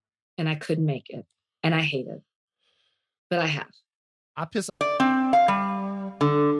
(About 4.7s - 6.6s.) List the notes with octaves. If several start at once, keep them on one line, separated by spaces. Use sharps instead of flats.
D5
C4
F5
G3
D3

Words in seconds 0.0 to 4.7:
and I couldn't make it and I hate it, but I have. I piss